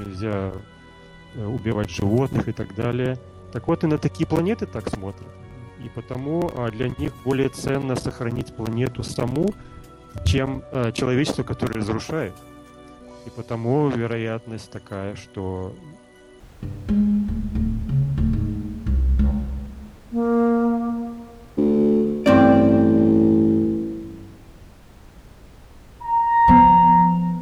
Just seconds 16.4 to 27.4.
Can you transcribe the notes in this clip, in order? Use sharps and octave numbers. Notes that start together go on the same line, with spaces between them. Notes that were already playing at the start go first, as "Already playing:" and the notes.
G2
G#3
D1
D1
C#3
D1
G#2
C2
C#2
A#3
D2
A1 G2 C4 D5
A#5
F3 B3